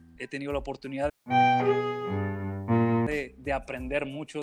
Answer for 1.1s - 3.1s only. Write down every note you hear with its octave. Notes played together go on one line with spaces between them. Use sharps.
B2 G5
G#4
G2
A#2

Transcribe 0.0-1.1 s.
he tenido la oportunidad